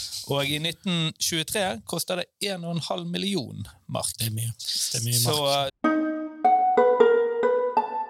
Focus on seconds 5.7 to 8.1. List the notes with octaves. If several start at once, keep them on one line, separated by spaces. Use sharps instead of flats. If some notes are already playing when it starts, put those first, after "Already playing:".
D#4
F#5
B4
A#4
B4
A5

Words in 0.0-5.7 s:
Og i 1923 koster det 1,5 million mark. Det er mye. Det er mye Så mark.